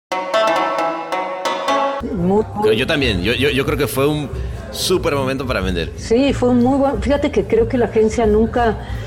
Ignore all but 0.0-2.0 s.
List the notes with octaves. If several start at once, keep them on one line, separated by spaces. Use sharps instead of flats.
F#3
A3
E3
F#3
E3
F#3
F#3 B3
A3 C#4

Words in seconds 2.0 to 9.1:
yo también, yo, yo, creo que fue un súper momento para vender. Sí, fue un muy buen. Fíjate que creo que la agencia nunca,